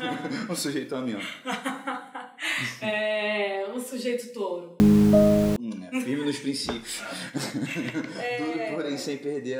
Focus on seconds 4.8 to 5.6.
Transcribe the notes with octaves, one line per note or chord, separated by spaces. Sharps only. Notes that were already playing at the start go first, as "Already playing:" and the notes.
Already playing: G#2 D#3 G#3
D#5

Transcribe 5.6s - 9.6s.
Hum, é, firme nos princípios. É... Duro, porém, sem perder